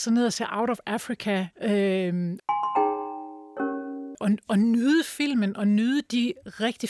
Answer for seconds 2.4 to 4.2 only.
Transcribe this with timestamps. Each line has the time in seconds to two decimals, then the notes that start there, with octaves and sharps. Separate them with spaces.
2.49 G#5 C6
2.63 C6
2.75 D#4 G#4 C#5 G5 A#5
3.57 C#4 G4 A#4 C#5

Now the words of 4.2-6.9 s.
og, og nyde filmen og nyde de rigtig